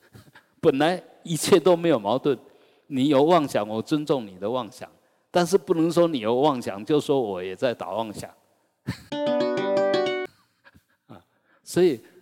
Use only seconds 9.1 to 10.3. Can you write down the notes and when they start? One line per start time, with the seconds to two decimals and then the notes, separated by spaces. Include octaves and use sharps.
9.12 D4
9.26 B3
9.40 F#4
9.57 G3
9.77 G4
9.94 F#4
10.06 F#5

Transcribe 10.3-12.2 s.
啊，所以。